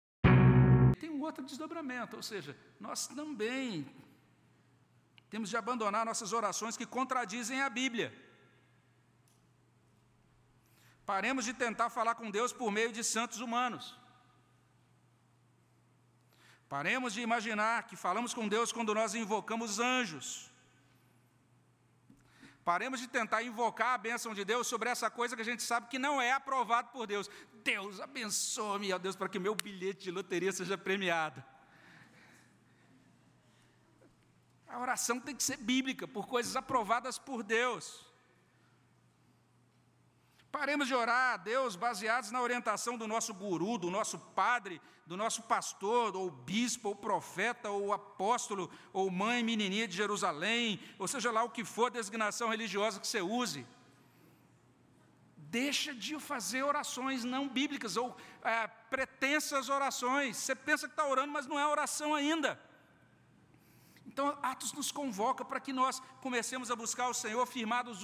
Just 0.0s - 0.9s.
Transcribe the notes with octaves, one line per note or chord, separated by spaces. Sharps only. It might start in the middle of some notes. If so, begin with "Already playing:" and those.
C2 B2 D3 F#3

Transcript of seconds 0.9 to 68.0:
tem um outro desdobramento, ou seja, nós também temos de abandonar nossas orações que contradizem a Bíblia. Paremos de tentar falar com Deus por meio de santos humanos. Paremos de imaginar que falamos com Deus quando nós invocamos anjos. Paremos de tentar invocar a bênção de Deus sobre essa coisa que a gente sabe que não é aprovado por Deus. Deus abençoe-me, ó Deus, para que meu bilhete de loteria seja premiado. A oração tem que ser bíblica, por coisas aprovadas por Deus. Paremos de orar a Deus baseados na orientação do nosso guru, do nosso padre, do nosso pastor, ou bispo, ou profeta, ou apóstolo, ou mãe menininha de Jerusalém, ou seja lá o que for a designação religiosa que você use. Deixa de fazer orações não bíblicas, ou é, pretensas orações. Você pensa que está orando, mas não é oração ainda. Então, Atos nos convoca para que nós comecemos a buscar o Senhor firmados